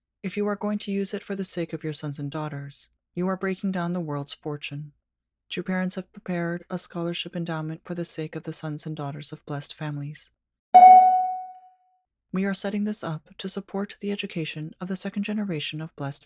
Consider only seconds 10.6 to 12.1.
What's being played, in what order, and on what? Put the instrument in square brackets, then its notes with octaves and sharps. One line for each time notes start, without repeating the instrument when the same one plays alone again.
[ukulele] F#5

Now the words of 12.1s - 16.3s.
We are setting this up to support the education of the second generation of blessed